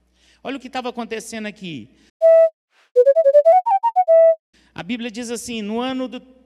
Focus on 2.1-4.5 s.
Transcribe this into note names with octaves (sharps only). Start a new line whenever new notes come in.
E5
B4
C#5
E5
C#5
D5
E5
F#5
A#5
G5
A#5
F#5
E5